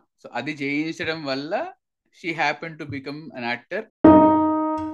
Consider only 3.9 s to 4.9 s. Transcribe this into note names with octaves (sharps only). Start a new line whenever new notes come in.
D#4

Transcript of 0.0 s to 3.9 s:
సో అది చేయించడం వల్ల she happen to become an actor.